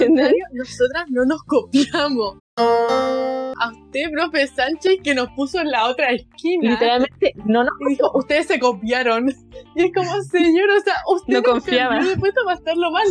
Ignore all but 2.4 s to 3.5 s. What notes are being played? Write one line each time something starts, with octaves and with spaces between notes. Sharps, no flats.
A#3
C4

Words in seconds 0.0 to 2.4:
nosotras no nos copiamos.